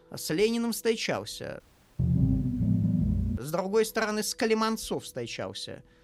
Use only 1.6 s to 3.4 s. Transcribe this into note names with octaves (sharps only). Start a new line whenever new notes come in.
E2 C3 F3
G#1 B2 G3 C4
B3
A2 F3 G#3 B3
E3 F#3 B3
A#1 F2 G#3 A#3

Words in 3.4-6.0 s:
С другой стороны, с Калиманцов встречался